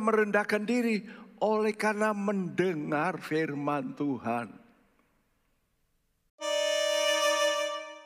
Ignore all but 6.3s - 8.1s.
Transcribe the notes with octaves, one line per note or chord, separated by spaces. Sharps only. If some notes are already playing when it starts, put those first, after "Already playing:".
D#4 D5